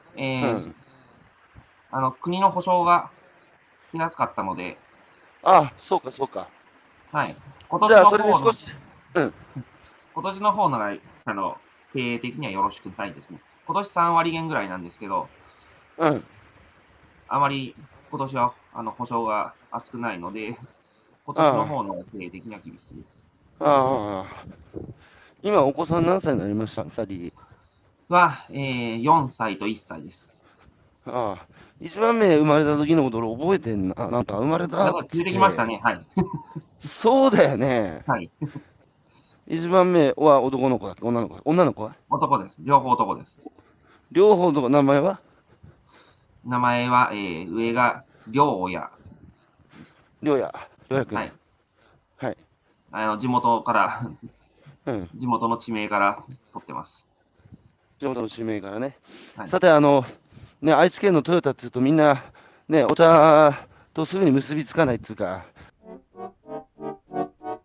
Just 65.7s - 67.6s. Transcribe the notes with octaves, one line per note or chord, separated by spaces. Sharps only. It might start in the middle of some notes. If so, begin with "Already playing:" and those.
C3 F#3 A3
A#2 G3 A#3 F#4
D3 A3 C4 D#4
D3 A3 D#4 G4
G2 D3 F#3 A#3 F#4
A#2 A3 D#4 F#4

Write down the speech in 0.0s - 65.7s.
えーうんあの、国の保障が手厚かったので、あ、そうか、そうか。はい。今年の方のれで少し、今年の方のが、あ の、経営的にはよろしくないですね。今年3割減ぐらいなんですけど、うん。あまり今年は、あの、保証が厚くないので、今年の方の経営的には厳しいです。ああ。今、お子さん何歳になりました？二人。は、えー、4歳と1歳です。ああ。一番目生まれた時のこと俺覚えてんな。なんか生まれたてきましたね。はい。そうだよね。はい。一番目は男の子だっけ？女の子？女の子は？男です。両方男です。両方の名前は？名前は、えー、上が、両親。りょうや。りょうやくん。はい。はい。あの、地元から、うん。地元の地名から取ってます。地元の地名からね。はいさて、あの、ね、愛知県のトヨタっていうとみんな、ね、お茶とすぐに結びつかないっていうか、